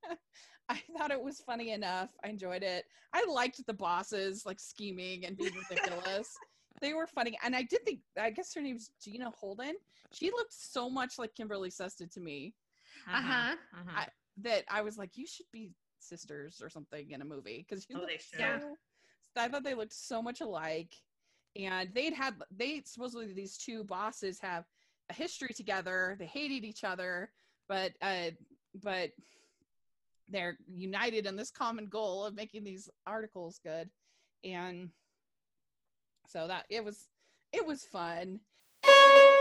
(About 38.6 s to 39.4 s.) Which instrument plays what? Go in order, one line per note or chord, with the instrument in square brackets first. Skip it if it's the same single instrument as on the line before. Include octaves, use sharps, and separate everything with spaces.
[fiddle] C#5